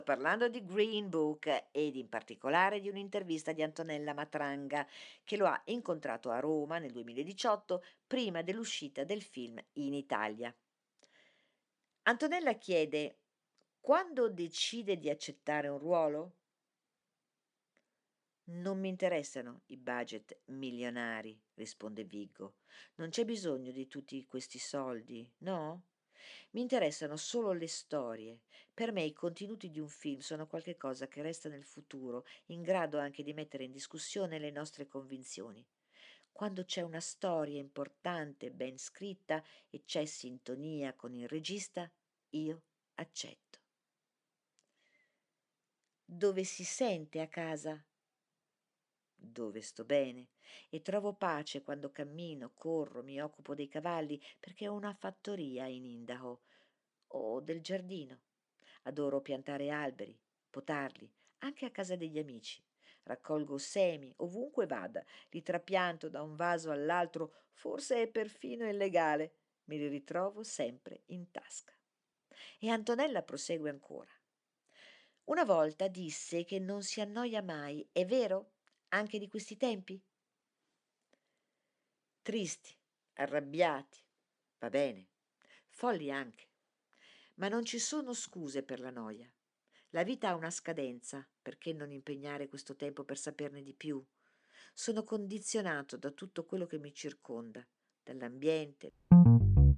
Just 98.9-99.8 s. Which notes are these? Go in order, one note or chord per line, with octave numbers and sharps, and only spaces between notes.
F3
A#2
G1
C#2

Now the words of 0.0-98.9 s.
parlando di Green Book ed in particolare di un'intervista di Antonella Matranga che lo ha incontrato a Roma nel 2018 prima dell'uscita del film in Italia. Antonella chiede quando decide di accettare un ruolo? Non mi interessano i budget milionari, risponde Viggo. Non c'è bisogno di tutti questi soldi, no? Mi interessano solo le storie. Per me i contenuti di un film sono qualcosa che resta nel futuro, in grado anche di mettere in discussione le nostre convinzioni. Quando c'è una storia importante, ben scritta e c'è sintonia con il regista, io accetto. Dove si sente a casa? Dove sto bene e trovo pace quando cammino, corro, mi occupo dei cavalli perché ho una fattoria in Indaho o del giardino. Adoro piantare alberi, potarli, anche a casa degli amici. Raccolgo semi ovunque vada, li trapianto da un vaso all'altro, forse è perfino illegale, me li ritrovo sempre in tasca. E Antonella prosegue ancora. Una volta disse che non si annoia mai, è vero? Anche di questi tempi? Tristi, arrabbiati, va bene, folli anche, ma non ci sono scuse per la noia. La vita ha una scadenza, perché non impegnare questo tempo per saperne di più? Sono condizionato da tutto quello che mi circonda, dall'ambiente,